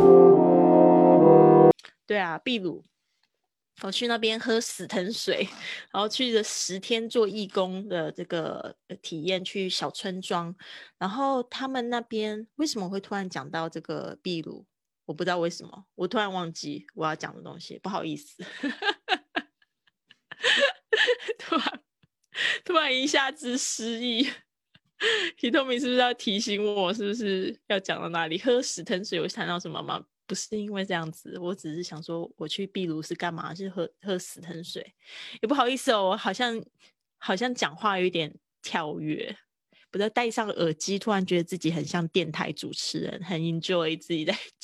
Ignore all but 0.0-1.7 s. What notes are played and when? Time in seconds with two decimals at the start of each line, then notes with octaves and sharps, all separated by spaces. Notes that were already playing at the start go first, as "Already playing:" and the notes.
Already playing: D3 F3 C4 G4
0.31 D3 F3 C4 D#4
1.18 D#3 G3 B3 F4 B4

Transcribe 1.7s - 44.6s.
对啊，秘鲁。我去那边喝死藤水，然后去了十天做义工的这个体验，去小村庄。然后他们那边为什么会突然讲到这个秘鲁？我不知道为什么，我突然忘记我要讲的东西，不好意思。突然突然一下子失忆，Hitomi 是不是要提醒我，是不是要讲到哪里？喝死藤水有谈到什么吗？不是因为这样子，我只是想说，我去壁炉是干嘛？是喝喝死藤水，也不好意思哦，我好像好像讲话有点跳跃，不知道戴上耳机，突然觉得自己很像电台主持人，很 enjoy 自己在